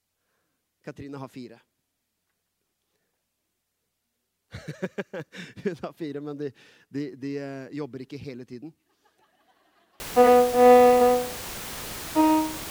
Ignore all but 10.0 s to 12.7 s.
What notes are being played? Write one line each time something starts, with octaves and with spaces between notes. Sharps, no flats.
B3
B3
D#4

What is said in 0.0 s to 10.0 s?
Katrine har fire. Hun har fire, men de, de, de eh, jobber ikke hele tiden.